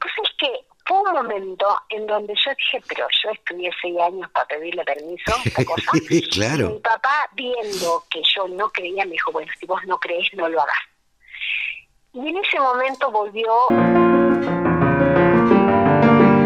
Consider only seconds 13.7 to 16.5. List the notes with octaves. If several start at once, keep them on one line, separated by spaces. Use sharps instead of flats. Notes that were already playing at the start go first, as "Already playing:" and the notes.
Already playing: A#2 C#4 F4
F3
F4
C#4
C#4
F3
E2
C#3
C#4
F3
A#3
G3
G2
D3
A#3
G3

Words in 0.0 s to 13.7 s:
Pues es que fue un momento en donde yo dije, pero yo estudié seis años para pedirle permiso, cosa. Mi claro. papá, viendo que yo no creía, me dijo, bueno, si vos no crees, no lo hagas. Y en ese momento volvió